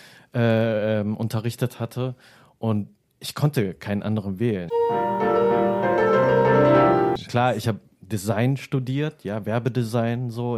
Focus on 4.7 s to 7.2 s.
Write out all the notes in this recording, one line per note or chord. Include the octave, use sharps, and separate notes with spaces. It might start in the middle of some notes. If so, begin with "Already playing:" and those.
Already playing: A#4
A#2 G3
A#2 G3 A4
A#4
A#2 G3
A#2 G3 C5
A4
C3 G3 C5
A#4
C3 G3 A4
D4
E4
A#2 F3 G4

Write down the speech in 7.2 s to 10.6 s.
Klar, ich habe Design studiert, ja, Werbedesign so.